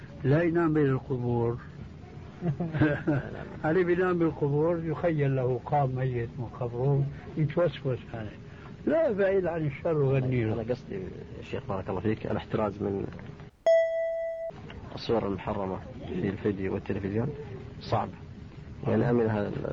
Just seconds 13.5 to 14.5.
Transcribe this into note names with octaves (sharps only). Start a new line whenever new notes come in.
E5